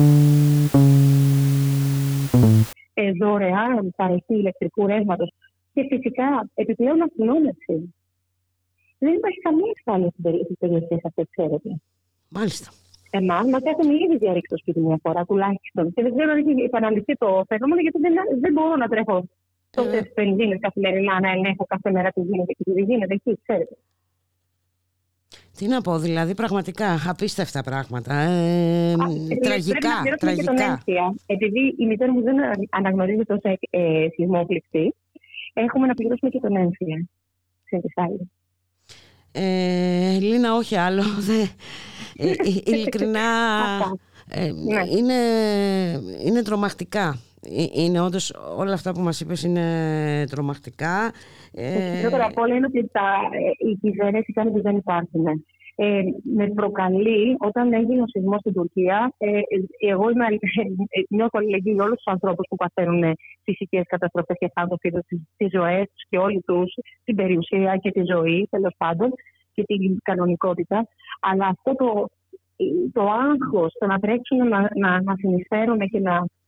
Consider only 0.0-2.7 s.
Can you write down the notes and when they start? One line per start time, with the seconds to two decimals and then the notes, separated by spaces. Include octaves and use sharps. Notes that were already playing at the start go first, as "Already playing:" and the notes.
Already playing: D3
0.74 C#3
2.34 B2
2.43 A2